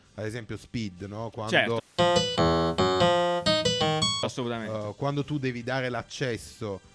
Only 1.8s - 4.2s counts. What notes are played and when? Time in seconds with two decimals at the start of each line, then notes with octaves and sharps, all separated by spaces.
1.99 F3
2.16 B4
2.38 E2
2.79 F#2
3.00 F3
3.46 D#4
3.65 B4
3.81 D#3
4.02 C#6